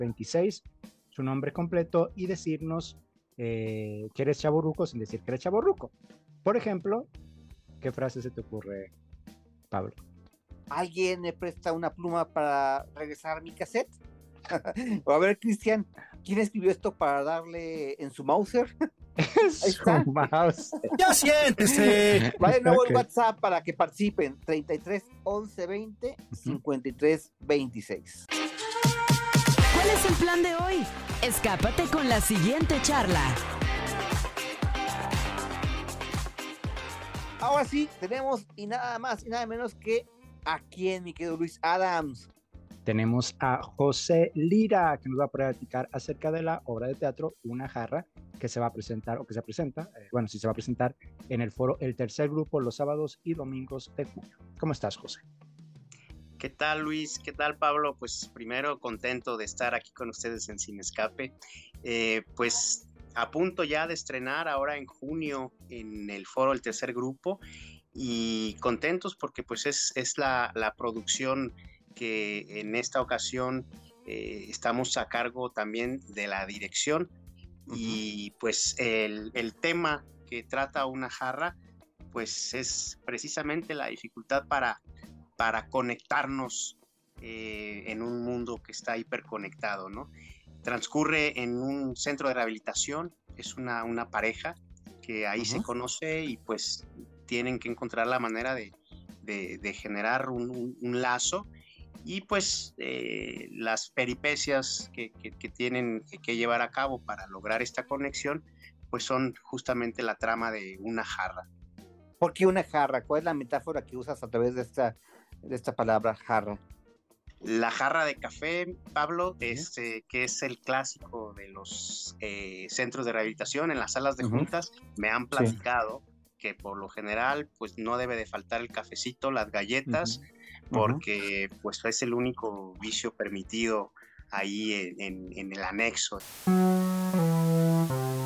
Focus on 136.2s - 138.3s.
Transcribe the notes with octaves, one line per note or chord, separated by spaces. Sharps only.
F#3
F#3
E3
C3